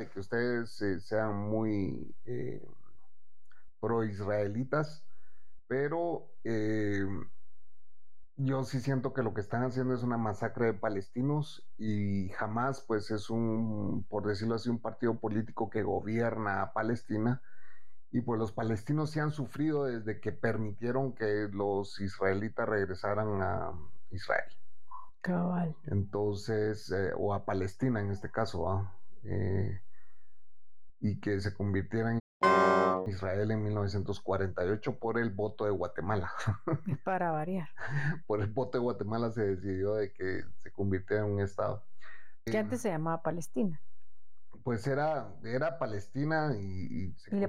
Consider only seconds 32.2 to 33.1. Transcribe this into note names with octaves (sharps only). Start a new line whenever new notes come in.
F#2 A#2 G3 C6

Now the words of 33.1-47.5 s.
Israel en 1948 por el voto de Guatemala. Para variar. por el voto de Guatemala se decidió de que se convirtiera en un estado. Que antes se llamaba Palestina. Pues era, era Palestina y, y, le